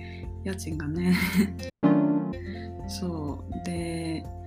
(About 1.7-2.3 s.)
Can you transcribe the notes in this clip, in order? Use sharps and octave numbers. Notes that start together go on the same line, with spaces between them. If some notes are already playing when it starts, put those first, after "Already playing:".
D#3 F#3 A3 C#4 D4 F4